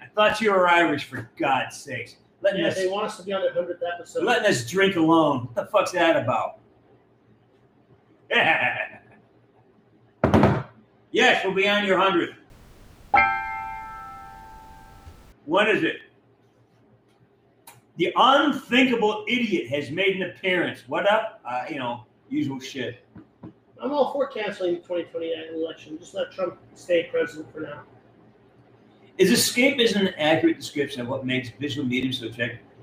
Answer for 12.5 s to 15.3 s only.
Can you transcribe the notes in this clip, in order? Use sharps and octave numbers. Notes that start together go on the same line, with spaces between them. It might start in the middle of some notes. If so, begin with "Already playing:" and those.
G5 A5 E6 G6 C7 D7